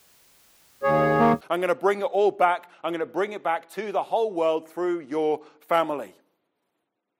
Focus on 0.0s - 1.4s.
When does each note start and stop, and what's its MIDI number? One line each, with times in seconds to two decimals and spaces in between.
0.83 1.32 39
0.83 1.32 68
0.83 1.32 73
1.19 1.33 58